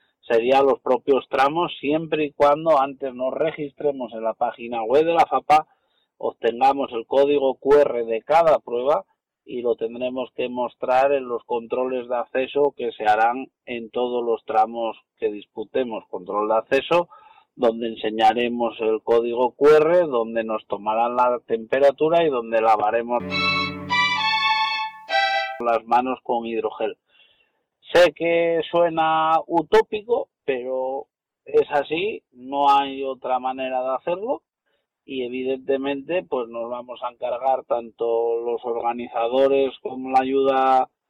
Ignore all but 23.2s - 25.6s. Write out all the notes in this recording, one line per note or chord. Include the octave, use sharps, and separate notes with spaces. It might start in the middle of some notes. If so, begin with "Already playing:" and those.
Already playing: F#2 D3
C#6 E6
B5 D6
A5 C#6
E5 G5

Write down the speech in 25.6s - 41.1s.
las manos con hidrogel. Sé que suena utópico, pero es así, no hay otra manera de hacerlo y evidentemente pues nos vamos a encargar tanto los organizadores como la ayuda